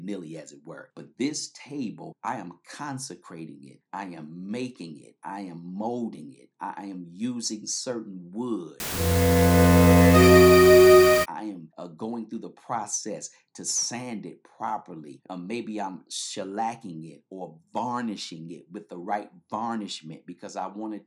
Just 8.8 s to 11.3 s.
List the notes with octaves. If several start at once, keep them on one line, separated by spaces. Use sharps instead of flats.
F2 B4
F#4 D#5 D7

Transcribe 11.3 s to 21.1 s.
I am uh, going through the process to sand it properly. Uh, maybe I'm shellacking it or varnishing it with the right varnishment because I wanted